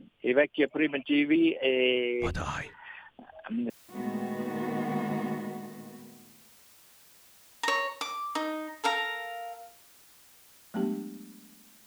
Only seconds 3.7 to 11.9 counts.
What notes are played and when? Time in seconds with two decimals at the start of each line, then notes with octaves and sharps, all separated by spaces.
3.93 A#2 D#3 G#3 A3 B3 F#4
7.63 C#5 A#5
8.01 D6
8.35 D#4
8.84 A4 A#4 F5 A#5
10.74 F#3 G#3 A3 B3 D4 G4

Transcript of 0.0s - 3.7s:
i vecchi primitivi e... Mm,